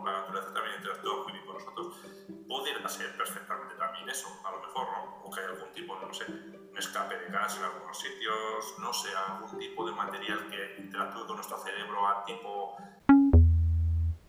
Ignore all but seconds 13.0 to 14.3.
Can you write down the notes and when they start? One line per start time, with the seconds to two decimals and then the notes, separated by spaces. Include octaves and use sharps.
13.09 C#4
13.33 E2